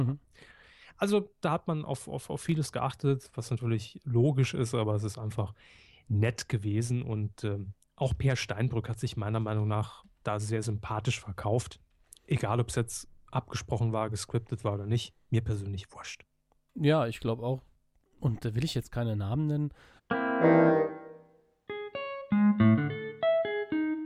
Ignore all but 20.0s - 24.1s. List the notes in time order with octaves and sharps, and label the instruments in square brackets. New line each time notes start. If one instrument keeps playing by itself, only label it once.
[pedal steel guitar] A#3 C4 E4
[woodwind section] G2 D#3 [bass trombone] E3
[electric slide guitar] G#4
C#5
G#3
A2
D3
A4
E5
G#4
D#4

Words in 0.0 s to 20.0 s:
Mhm. Also da hat man auf, auf, auf vieles geachtet, was natürlich logisch ist, aber es ist einfach nett gewesen. Und ähm, auch Per Steinbrück hat sich meiner Meinung nach da sehr sympathisch verkauft. Egal, ob es jetzt abgesprochen war, gescriptet war oder nicht. Mir persönlich wurscht. Ja, ich glaube auch. Und da will ich jetzt keine Namen nennen,